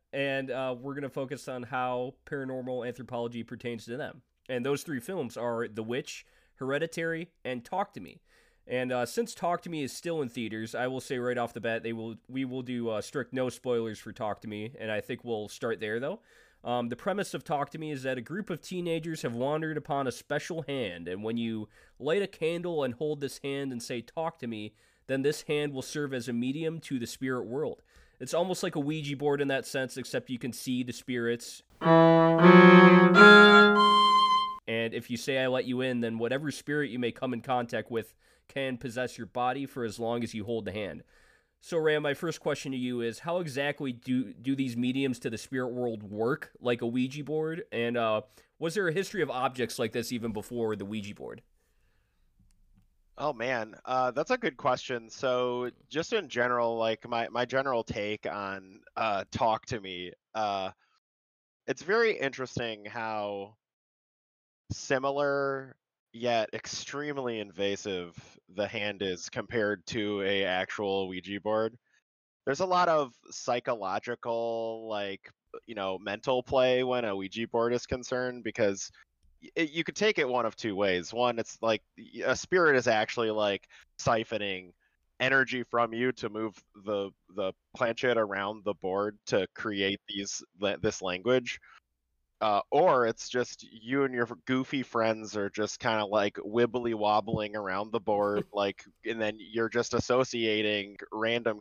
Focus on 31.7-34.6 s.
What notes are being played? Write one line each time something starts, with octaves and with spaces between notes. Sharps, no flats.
E3
F3 F#3
G#3 F5
C6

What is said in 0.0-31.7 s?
and uh, we're going to focus on how paranormal anthropology pertains to them. And those three films are The Witch, Hereditary, and Talk to Me. And uh, since Talk to Me is still in theaters, I will say right off the bat they will we will do uh, strict no spoilers for Talk to Me, and I think we'll start there though. Um, the premise of Talk to Me is that a group of teenagers have wandered upon a special hand, and when you light a candle and hold this hand and say "Talk to me," then this hand will serve as a medium to the spirit world. It's almost like a Ouija board in that sense, except you can see the spirits,